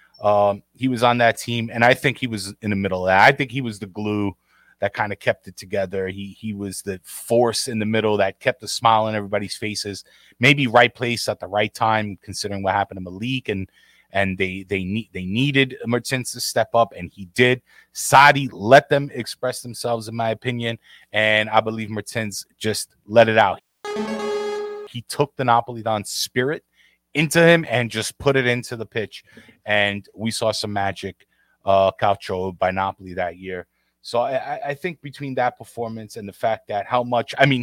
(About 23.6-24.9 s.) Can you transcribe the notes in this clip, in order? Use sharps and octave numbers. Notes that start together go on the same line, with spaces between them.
G#4
A3
C#5
G#4